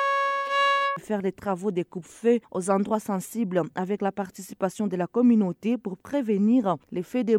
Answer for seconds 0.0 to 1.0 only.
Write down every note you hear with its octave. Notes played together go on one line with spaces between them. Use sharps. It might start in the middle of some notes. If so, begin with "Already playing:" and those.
Already playing: C#5
C#5